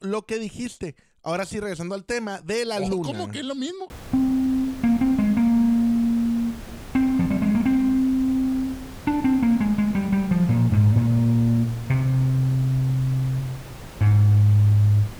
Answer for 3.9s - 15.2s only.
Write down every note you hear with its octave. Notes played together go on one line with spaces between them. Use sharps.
C4
A#3
C4
G#3
A#3
C4
F3
G3
G#3
A#3
C4
D4
C4
A#3
G#3
G#3
G3
G3
F3
A#2
G#2
A#2
C3
G#2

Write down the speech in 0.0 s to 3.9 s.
lo que dijiste. Ahora sí, regresando al tema de la luna. ¿Cómo que es lo mismo,